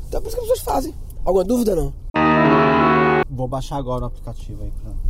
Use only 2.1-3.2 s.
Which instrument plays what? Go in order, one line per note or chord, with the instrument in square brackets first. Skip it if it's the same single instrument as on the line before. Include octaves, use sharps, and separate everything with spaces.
[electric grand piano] D#2 [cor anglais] D#4
[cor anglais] E4
[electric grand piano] C#3 [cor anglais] F#4
[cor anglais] E4
[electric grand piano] D#2
[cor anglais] F#4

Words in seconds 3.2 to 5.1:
Vou baixar agora o aplicativo aí pra.